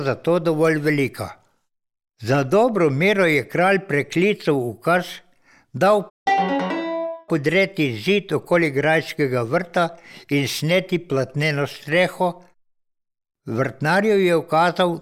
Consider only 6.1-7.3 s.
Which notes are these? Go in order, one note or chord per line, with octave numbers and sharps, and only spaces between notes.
G4
F#3
C#4
F#3
E4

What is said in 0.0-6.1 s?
za to dovolj velika. Za dobro mero je kralj preklical ukaz, dal